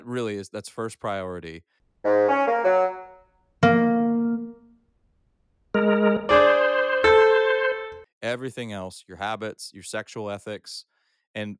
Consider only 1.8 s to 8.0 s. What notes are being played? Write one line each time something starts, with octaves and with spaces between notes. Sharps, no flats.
G#2
C#4
A#3
F#3
A#3
G#3 A#4
D4 G#4 C5 D5
A4